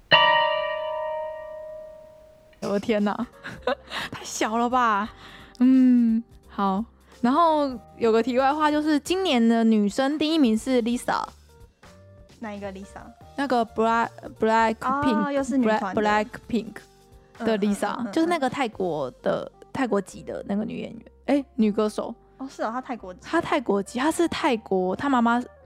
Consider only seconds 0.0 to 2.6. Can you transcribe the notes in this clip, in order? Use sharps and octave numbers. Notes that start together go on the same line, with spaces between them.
D5 D#5 A#5 B5 D6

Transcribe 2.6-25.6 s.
我的天哪，太小了吧？嗯，好。然后有个题外话，就是今年的女生第一名是 Lisa，哪一个 Lisa？那个 Black Black Pink，、哦、又是女团 Black Pink 的 Lisa，、嗯嗯嗯、就是那个泰国的泰国籍的那个女演员，哎、欸，女歌手。哦，是哦，她泰国籍，她泰国籍，她是泰国，她妈妈，